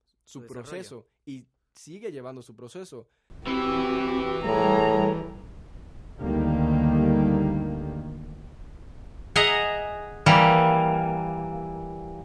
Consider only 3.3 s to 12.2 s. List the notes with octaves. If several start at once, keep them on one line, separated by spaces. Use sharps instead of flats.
E3 C4 E4 F#4 G4
A2 G3 G#4 A#5
D2 D#3 G3 A#3
G#4 D#5 E5 F#5 G#5 A#5
E3 G3 A#3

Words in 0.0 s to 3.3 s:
su, Su desarrollo. proceso y sigue llevando su proceso.